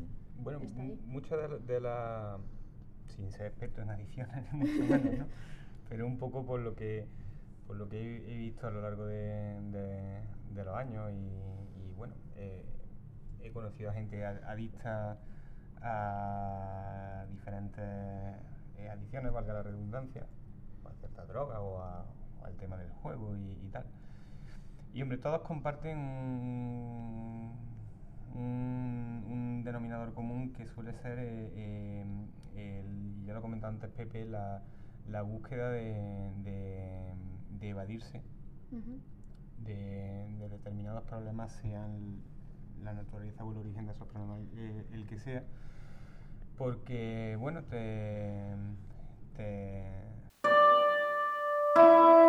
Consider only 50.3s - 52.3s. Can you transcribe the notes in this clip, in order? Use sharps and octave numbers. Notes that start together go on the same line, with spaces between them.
D5
E4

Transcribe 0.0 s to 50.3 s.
Bueno, mucha de la, sin ser experto en adicciones, mucho menos, ¿no? pero un poco por lo que por lo que he, visto a lo largo de, los años y, bueno, eh, he conocido a gente adicta a diferentes eh, adicciones, valga la redundancia, a cierta droga o, al tema del juego y, tal. Y hombre, todos comparten un, denominador común que suele ser, eh, el, ya lo comentaba antes Pepe, la, búsqueda de evadirse de, determinados problemas, sean la naturaleza o el origen de esos problemas, eh, el que sea, porque, bueno, te, te,